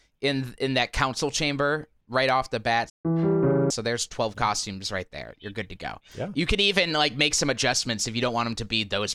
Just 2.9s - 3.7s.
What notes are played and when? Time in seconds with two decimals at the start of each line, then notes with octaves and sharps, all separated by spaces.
3.05 E3
3.23 G3
3.43 C#3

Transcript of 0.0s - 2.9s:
in in that council chamber right off the bat.